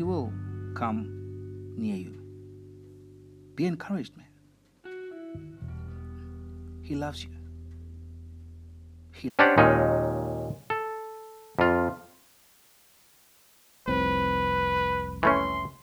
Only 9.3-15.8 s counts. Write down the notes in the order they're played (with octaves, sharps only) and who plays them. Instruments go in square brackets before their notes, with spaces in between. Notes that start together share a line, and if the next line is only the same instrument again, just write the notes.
[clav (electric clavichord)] C#4 D4 G4 C5 D5 F#5
D#2 A#2 G#3 C#4 D#4
A4
F2 F4
[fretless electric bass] F1 C2 C4 [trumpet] B4
[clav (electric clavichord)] E3 A3 C#4 [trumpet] C6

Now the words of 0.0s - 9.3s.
will come near you. Be encouraged, man. He loves you. He